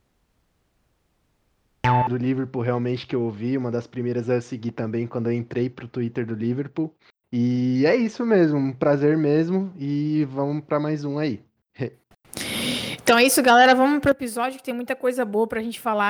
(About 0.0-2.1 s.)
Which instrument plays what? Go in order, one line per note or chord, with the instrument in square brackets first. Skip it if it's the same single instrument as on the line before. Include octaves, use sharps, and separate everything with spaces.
[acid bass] B2 [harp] A5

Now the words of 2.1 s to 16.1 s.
do Liverpool realmente que eu ouvi, uma das primeiras a seguir também quando eu entrei pro Twitter do Liverpool. E é isso mesmo, um prazer mesmo e vamos para mais um aí. Então é isso, galera. Vamos pro episódio que tem muita coisa boa pra gente falar